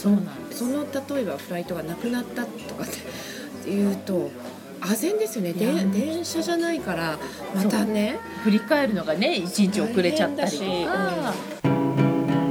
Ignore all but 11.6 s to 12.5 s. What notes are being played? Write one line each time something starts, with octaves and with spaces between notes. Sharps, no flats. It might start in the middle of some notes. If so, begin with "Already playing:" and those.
C#3 E3 G3
C#3 E3 G3
C#3 E3 G3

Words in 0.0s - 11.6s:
そうなんです。その例えばフライトがなくなったとかっていうと唖然ですよね。で電車じゃないからまたね。振り返るのがね一日遅れちゃったりとか、